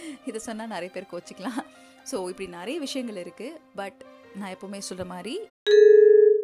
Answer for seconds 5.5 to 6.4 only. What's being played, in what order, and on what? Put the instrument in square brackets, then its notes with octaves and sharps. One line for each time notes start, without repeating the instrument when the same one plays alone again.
[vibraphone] G#4 A4